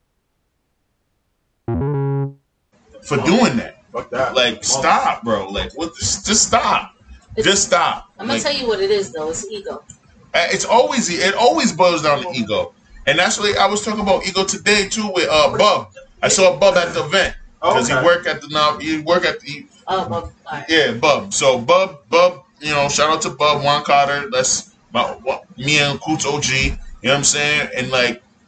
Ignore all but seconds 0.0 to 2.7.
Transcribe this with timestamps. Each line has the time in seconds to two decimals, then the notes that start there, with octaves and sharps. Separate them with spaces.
1.68 A#2
1.74 E2
1.81 C#3
1.87 D3
1.94 C#3